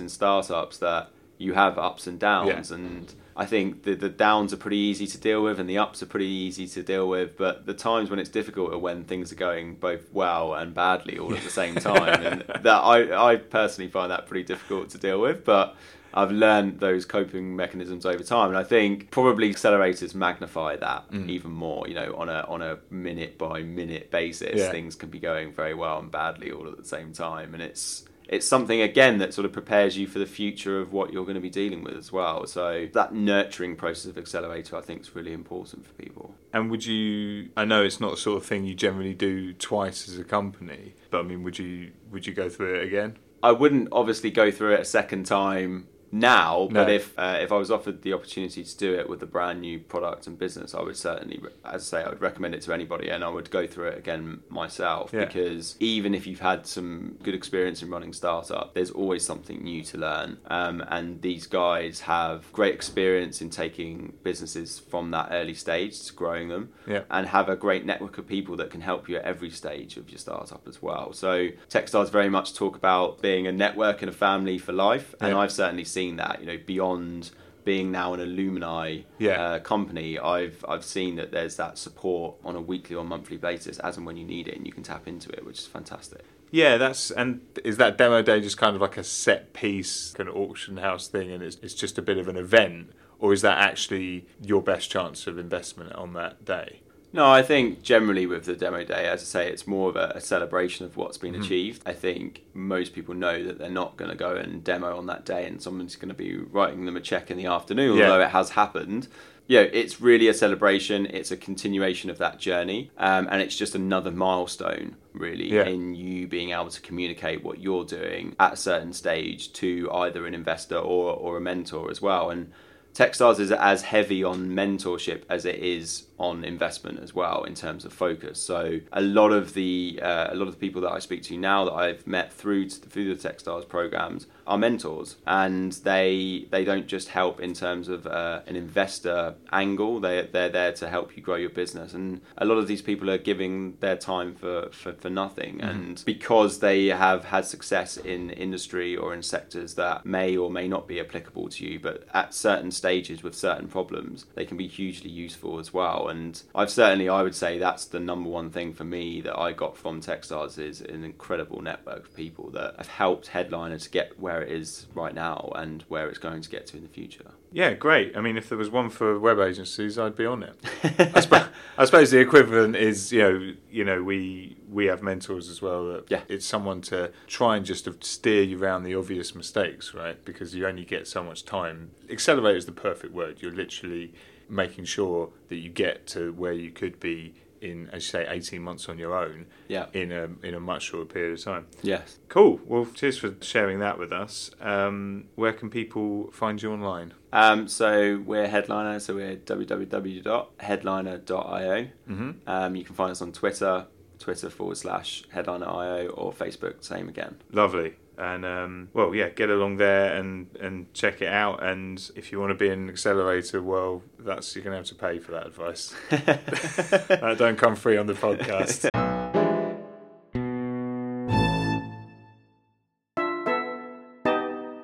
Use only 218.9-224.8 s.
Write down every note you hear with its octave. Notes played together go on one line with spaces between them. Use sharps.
B1 B3 E6
E3 F3 G3 G#3 D4 E4
B2
A1 A5
D4 F4 E5
B3 A4 E5
B3 D#4 G4 D#5 A5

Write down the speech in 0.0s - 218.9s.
in startups that you have ups and downs, Yeah. and I think the the downs are pretty easy to deal with, and the ups are pretty easy to deal with. But the times when it's difficult are when things are going both well and badly all at the same time, and that I I personally find that pretty difficult to deal with, but. I've learned those coping mechanisms over time, and I think probably accelerators magnify that Mm. even more. You know, on a on a minute by minute basis, Yeah. things can be going very well and badly all at the same time, and it's it's something again that sort of prepares you for the future of what you're going to be dealing with as well. So that nurturing process of accelerator, I think, is really important for people. And would you? I know it's not the sort of thing you generally do twice as a company, but I mean, would you? Would you go through it again? I wouldn't obviously go through it a second time now, but if uh, if I was offered the opportunity to do it with a brand new product and business, I would certainly, as I say, I would recommend it to anybody, and I would go through it again myself Yeah. because even if you've had some good experience in running startup, there's always something new to learn, um, and these guys have great experience in taking businesses from that early stage to growing them Yeah. and have a great network of people that can help you at every stage of your startup as well. So Techstars very much talk about being a network and a family for life, and Yeah. I've certainly seen that. You know, beyond being now an alumni Yeah. uh, company, I've I've seen that there's that support on a weekly or monthly basis as and when you need it, and you can tap into it, which is fantastic. Yeah, that's and is that demo day just kind of like a set piece, kind of auction house thing, and it's it's just a bit of an event, or is that actually your best chance of investment on that day? No, I think generally with the demo day, as I say, it's more of a, a celebration of what's Mm-hmm. been achieved. I think most people know that they're not going to go and demo on that day and someone's going to be writing them a check in the afternoon, Yeah. although it has happened. Yeah, it's really a celebration. It's a continuation of that journey, um, and it's just another milestone, really, Yeah. in you being able to communicate what you're doing at a certain stage to either an investor or or a mentor as well. And Techstars is as heavy on mentorship as it is on investment as well in terms of focus. So a lot of the uh, a lot of the people that I speak to now that I've met through through the Techstars programs are mentors, and they they don't just help in terms of uh, an investor angle. They they're there to help you grow your business, and a lot of these people are giving their time for for, for nothing, and because they have had success in industry or in sectors that may or may not be applicable to you, but at certain stages with certain problems, they can be hugely useful as well. And I've certainly, I would say, that's the number one thing for me that I got from Techstars is an incredible network of people that have helped Headliner to get where it is right now and where it's going to get to in the future. Yeah, great. I mean, if there was one for web agencies, I'd be on it. I, I suppose the equivalent is, you know, you know, we we have mentors as well. That Yeah. it's someone to try and just steer you around the obvious mistakes, right? Because you only get so much time. Accelerate is the perfect word. You're literally making sure that you get to where you could be in, as you say, 18 months on your own. Yeah. In a in a much shorter period of time. Yes. Cool. Well, cheers for sharing that with us. Um, where can people find you online? Um, so we're Headliner, so we're www.headliner.io. Mm-hmm. Um, you can find us on Twitter, Twitter forward slash headliner.io, or Facebook, same again. Lovely. And um, well, yeah, get along there and, and check it out. And if you want to be an accelerator, well, that's you're gonna have to pay for that advice. that don't come free on the podcast.